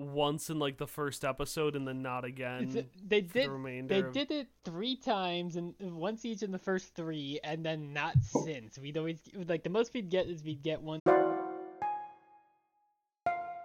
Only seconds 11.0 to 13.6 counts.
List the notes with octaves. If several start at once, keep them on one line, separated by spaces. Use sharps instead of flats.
E4 F#4 C5 D5 F5 F#5
G#5
F5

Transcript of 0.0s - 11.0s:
once in like the first episode and then not again? they the did remainder they of- did it three times and once each in the first three and then not since we'd always like the most we'd get is we'd get one